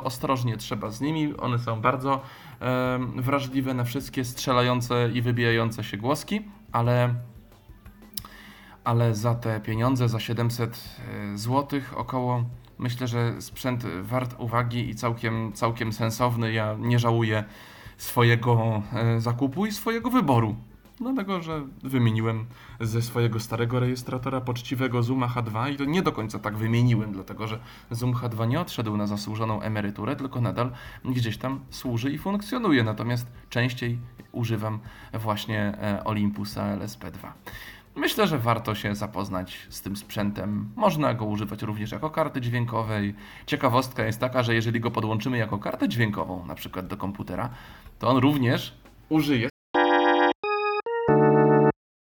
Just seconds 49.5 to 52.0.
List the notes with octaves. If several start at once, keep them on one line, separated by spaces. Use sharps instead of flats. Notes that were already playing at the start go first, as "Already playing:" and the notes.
D4 F4 B4 G5 G#5 A#5
G#4 D#6
A#4
D3 A3 D#4 F#4 A4